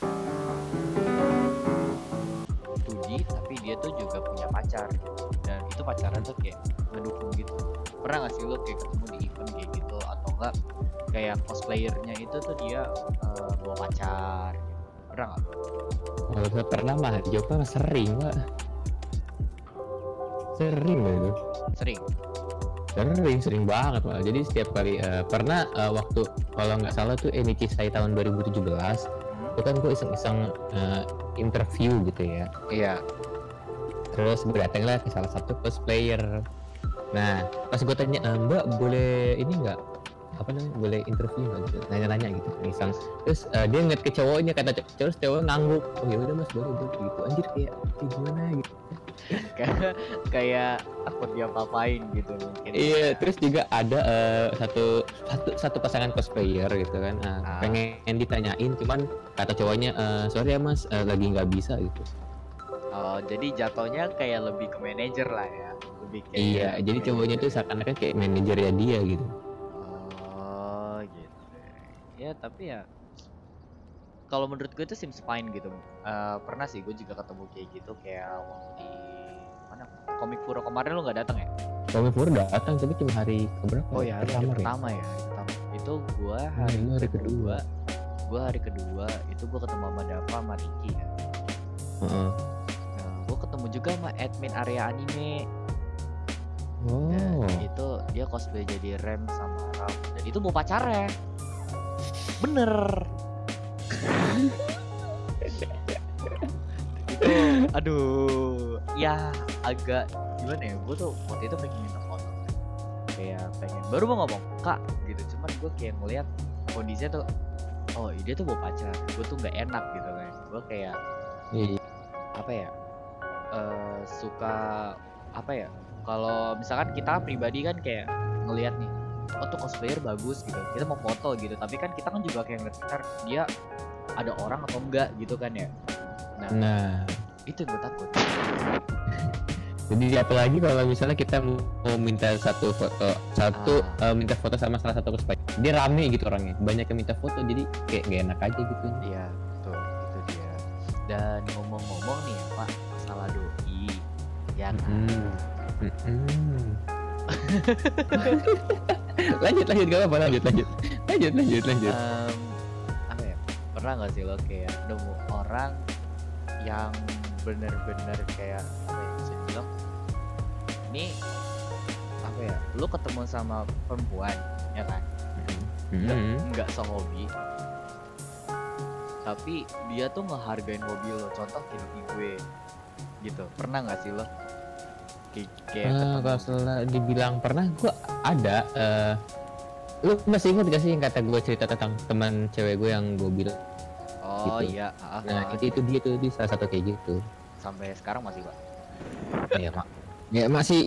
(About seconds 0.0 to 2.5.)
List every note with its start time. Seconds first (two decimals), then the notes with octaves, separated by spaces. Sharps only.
0.02 A1 G3
0.26 G2 D3
0.48 D2
0.72 C#3 E3
0.96 E1 G3
1.06 B3
1.18 D2 D3 C#4
1.30 B3
1.42 F#1 C#4
1.65 F#2 C#3 E3
1.88 A1
2.11 A2 E3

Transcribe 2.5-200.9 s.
2D tapi dia tuh juga punya pacar. Dan itu pacaran tuh kayak ngedukung gitu. Pernah gak sih lo kayak ketemu enggak kayak cosplayernya itu tuh dia eh, bawa pacar. Gitu. pernah nggak? Kalau saya pernah mah jawabnya sering pak. Sering lah itu. Sering? Sering, sering banget malah Jadi setiap kali eh, Pernah eh, waktu Kalau nggak salah tuh Enichi Sai tahun 2017 Hmm, Itu kan gue iseng-iseng eh, interview gitu ya. Iya. Terus gue datang lah ke salah satu cosplayer. Nah pas gue tanya "Eh, Mbak boleh ini nggak apa namanya boleh interview nggak gitu nanya-nanya gitu iseng terus eh, dia ngeliat ke cowoknya kata cowok terus cowok ngangguk oh ya udah mas boleh boleh gitu anjir kayak kayak gimana gitu kayak takut dia papain gitu mungkin Iya, terus juga ada eh, satu satu satu pasangan cosplayer gitu kan, eh, Ah. pengen ditanyain, cuman kata cowoknya, eh, sorry ya mas, eh, lagi nggak bisa gitu. oh jadi jatuhnya kayak lebih ke manajer lah ya lebih kayak Iya, jadi cowoknya tuh seakan-akan kayak manajernya dia gitu. Ya tapi ya kalau menurut gue itu seems fine gitu Eh, pernah sih gue juga ketemu kayak gitu kayak waktu di mana komik Furo kemarin lo nggak datang ya Tommy Fur datang tapi cuma hari keberapa? Oh ya, hari, hari ya? pertama ya, hari pertama. Itu gua hari, lu hari kedua. Gua hari kedua itu gua ketemu sama Dava sama Ricky ya. Heeh. Nah, gua ketemu juga sama admin area anime. Oh, Dan itu dia cosplay jadi Rem sama Ram. Dan itu mau pacarnya. Bener. itu aduh ya agak gimana ya gue tuh waktu itu pengen minta foto kayak pengen baru mau ngomong kak gitu cuman gue kayak ngeliat kondisinya tuh oh dia tuh mau pacar gue tuh nggak enak gitu kan gue kayak Iya. apa ya eh suka apa ya kalau misalkan kita pribadi kan kayak ngelihat nih oh tuh cosplayer bagus gitu. Kita mau foto gitu. Tapi kan kita kan juga kayak ngecer dia ada orang atau enggak gitu kan ya. Nah Nah, itu yang gue takut. Jadi apalagi kalau misalnya kita mau minta satu foto, satu eh, minta foto sama salah satu cosplayer, dia rame gitu orangnya, banyak yang minta foto, jadi kayak gak enak aja gitu. iya betul. Itu dia. Dan ngomong-ngomong nih ya pak masalah doi. Ya kan? Hmm. Hmm. lanjut lanjut gak apa lanjut lanjut. Lanjut lanjut lanjut. Em, apa ya? Pernah nggak sih lo kayak nemu orang yang bener-bener kayak apa ya bisa dibilang ini apa ya lo ketemu sama perempuan ya kan? Nggak Hmm. nggak sehobi. Tapi dia tuh ngehargain hobi lo. Contoh kayak hobi gue gitu. Pernah nggak sih lo? Kayak, kayak Eh, ketemu? kalau dibilang pernah, gua ada. eh lu masih ingat gak sih yang kata gue cerita tentang teman cewek gue yang gue bilang? oh gitu. iya ah, Nah ah, itu itu dia tuh dia salah satu kayak gitu. sampai sekarang masih pak Iya mak. Ya masih,